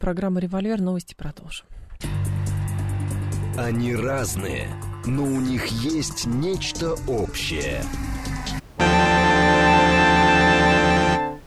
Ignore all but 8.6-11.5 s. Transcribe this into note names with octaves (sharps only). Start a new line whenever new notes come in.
D#2 D3 F3 C4 G5 A5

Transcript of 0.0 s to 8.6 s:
Программа «Револьвер». Новости продолжим. Они разные, но у них есть нечто общее.